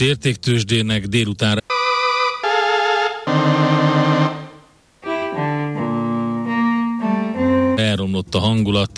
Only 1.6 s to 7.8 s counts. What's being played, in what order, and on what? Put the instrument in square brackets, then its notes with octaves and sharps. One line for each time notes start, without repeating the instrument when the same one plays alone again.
[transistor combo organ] B4 D6 D#6
G#4 A4 F5
D3 D#3 C4
[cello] E4 G4
D3
A#2
A#3
G3 A3
F#2 C4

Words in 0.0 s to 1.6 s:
értéktősdének, délutánra